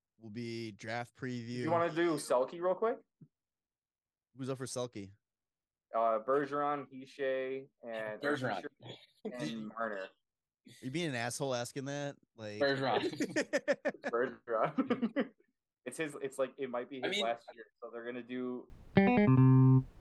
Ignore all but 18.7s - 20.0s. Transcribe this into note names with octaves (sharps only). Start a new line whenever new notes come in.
G3
B3
G#3
C3
C3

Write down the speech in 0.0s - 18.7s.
will be draft preview. You want to do Selke real quick? Who's up for Selke? Uh, Bergeron, Hischier, and Bergeron. and Marner. Are you being an asshole asking that? Like Bergeron. Bergeron. It's his. It's like it might be I his mean- last year, so they're gonna do.